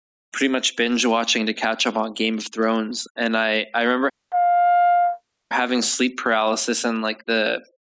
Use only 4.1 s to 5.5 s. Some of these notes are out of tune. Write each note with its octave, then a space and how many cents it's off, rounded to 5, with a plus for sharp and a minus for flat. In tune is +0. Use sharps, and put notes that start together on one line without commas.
F5 +10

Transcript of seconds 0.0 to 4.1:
pretty much binge watching to catch up on Game of Thrones, and I I remember